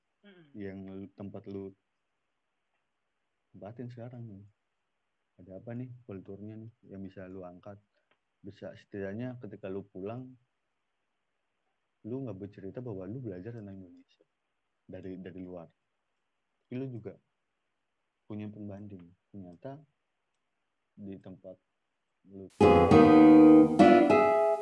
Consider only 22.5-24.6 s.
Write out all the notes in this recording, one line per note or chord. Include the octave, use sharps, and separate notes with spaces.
F2 D3 B3 G#4
D#2 D#3 B3
B3 D4 E4 F4
G#4 E5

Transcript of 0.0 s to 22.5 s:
Mm-mm. yang tempat lu tempatin sekarang nih. Ada apa nih kulturnya nih yang bisa lu angkat? Bisa setidaknya ketika lu pulang lu nggak bercerita bahwa lu belajar tentang Indonesia dari dari luar. Tapi lu juga punya pembanding. Ternyata di tempat lu